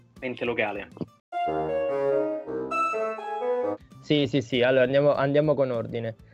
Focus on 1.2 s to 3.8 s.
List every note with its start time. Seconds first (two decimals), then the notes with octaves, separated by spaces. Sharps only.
1.31 F5
1.46 D#2
1.68 C#5
1.88 C#3
2.10 D#4
2.45 C2
2.71 E6
2.93 A3
3.17 G#5
3.40 B3
3.62 G#2